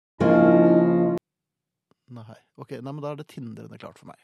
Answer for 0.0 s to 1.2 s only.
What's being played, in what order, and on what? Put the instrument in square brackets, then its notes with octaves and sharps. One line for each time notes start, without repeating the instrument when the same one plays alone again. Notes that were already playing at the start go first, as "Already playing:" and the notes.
[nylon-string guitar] C#3 F3 A#3 [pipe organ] D4 E4 D#5